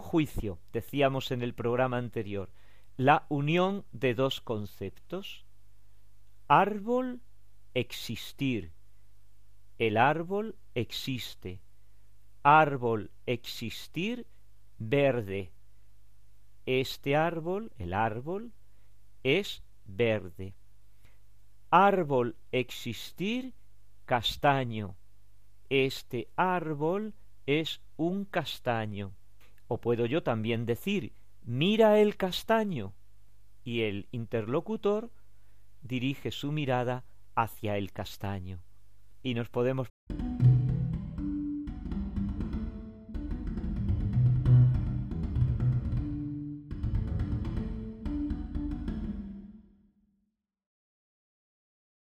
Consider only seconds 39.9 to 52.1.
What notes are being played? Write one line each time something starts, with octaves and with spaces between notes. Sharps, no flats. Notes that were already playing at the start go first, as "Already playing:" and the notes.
D4
B3
B2
D3
E3
G3
D4
B3
A3
G3
G2
G2
A3
A3
D4
B3
A3
E3
G3
A2
G2
A2
B2
E3
D3
B2
G2
G2
E2
G2
B2
G2
A2
B2
A2
G2
B2
D3
G2
A2
A2
E2
G2
A2
E3
A3
D4
B3
D4
B3
A3
G3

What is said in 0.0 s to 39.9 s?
juicio? Decíamos en el programa anterior, la unión de dos conceptos. Árbol, existir, el árbol existe. Árbol existir verde. Este árbol, el árbol, es verde. Árbol existir castaño. Este árbol es un castaño. O puedo yo también decir, mira el castaño. Y el interlocutor dirige su mirada hacia el castaño y nos podemos